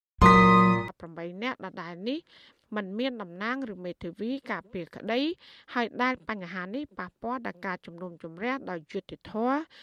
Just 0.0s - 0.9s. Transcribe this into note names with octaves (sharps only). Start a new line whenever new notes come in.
A#2 F#3 C6 D#6 B6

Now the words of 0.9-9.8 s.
18នាក់ដដែលនេះ មិនមានតំណាងឬមេធាវីការពារក្តីហើយដែលបញ្ហានេះប៉ះពាល់ដល់ការជំនុំជម្រះដោយយុត្តិធម៌